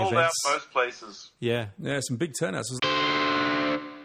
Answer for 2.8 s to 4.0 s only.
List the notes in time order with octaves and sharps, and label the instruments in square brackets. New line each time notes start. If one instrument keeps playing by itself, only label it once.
[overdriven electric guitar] D3 C5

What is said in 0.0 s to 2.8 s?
Sold events. out most places. yeah, Yeah, some big turnouts. It was